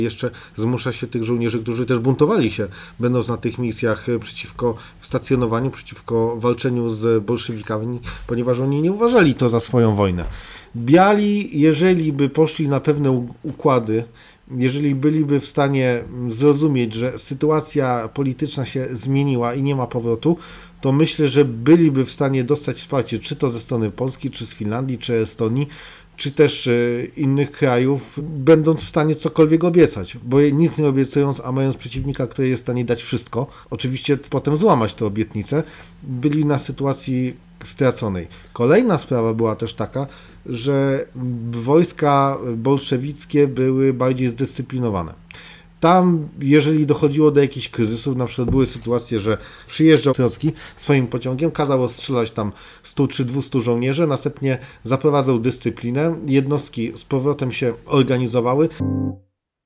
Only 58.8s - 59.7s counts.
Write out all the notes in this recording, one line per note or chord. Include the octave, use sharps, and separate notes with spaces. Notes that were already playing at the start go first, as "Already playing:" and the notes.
Already playing: G2 D3 C4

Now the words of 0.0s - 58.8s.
i jeszcze zmusza się tych żołnierzy, którzy też buntowali się, będąc na tych misjach przeciwko stacjonowaniu, przeciwko walczeniu z bolszewikami, ponieważ oni nie uważali to za swoją wojnę. Biali, jeżeli by poszli na pewne układy, jeżeli byliby w stanie zrozumieć, że sytuacja polityczna się zmieniła i nie ma powrotu, to myślę, że byliby w stanie dostać wsparcie, czy to ze strony Polski, czy z Finlandii, czy Estonii, czy też e, innych krajów, będąc w stanie cokolwiek obiecać, bo nic nie obiecując, a mając przeciwnika, który jest w stanie dać wszystko, oczywiście potem złamać tę obietnicę, byli na sytuacji straconej. Kolejna sprawa była też taka, że wojska bolszewickie były bardziej zdyscyplinowane. Tam, jeżeli dochodziło do jakichś kryzysów, na przykład były sytuacje, że przyjeżdżał Trocki swoim pociągiem, kazał strzelać tam 100 czy 200 żołnierzy, następnie zaprowadzał dyscyplinę, jednostki z powrotem się organizowały